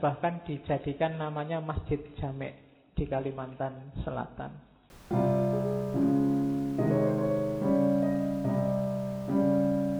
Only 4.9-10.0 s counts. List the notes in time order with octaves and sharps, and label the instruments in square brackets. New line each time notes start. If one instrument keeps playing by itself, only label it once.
[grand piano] C3 G3 F4
G#4
C#3 F3 G#3
C3 D#3 G#3 D#5
C#5
C5
C#5
C#3 G3 C#5
D#5
C3 G3 D#5
C#3 G3